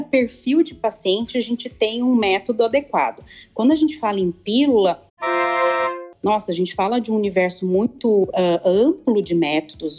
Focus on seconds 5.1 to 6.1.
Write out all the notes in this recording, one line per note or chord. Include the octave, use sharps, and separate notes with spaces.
F4 C5 E5 A#5 D6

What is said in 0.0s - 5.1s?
perfil de paciente a gente tem um método adequado. Quando a gente fala em pílula,